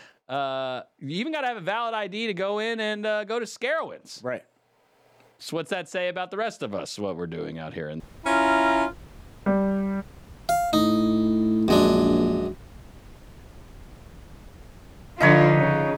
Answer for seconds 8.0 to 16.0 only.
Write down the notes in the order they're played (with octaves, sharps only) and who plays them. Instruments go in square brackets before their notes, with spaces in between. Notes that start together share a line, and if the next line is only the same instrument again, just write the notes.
[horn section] C#4 E4 F4 A#5
[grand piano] G3
[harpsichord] F5
[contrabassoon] A2 [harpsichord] D#4
[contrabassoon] A#1 [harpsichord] F#2 G#3 D4
[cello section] D3 F3 F4 [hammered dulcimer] D#4 B4 C#5
[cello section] C#3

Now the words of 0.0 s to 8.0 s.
Uh, you even got to have a valid ID to go in and uh, go to Scarowinds. Right. So what's that say about the rest of us, what we're doing out here in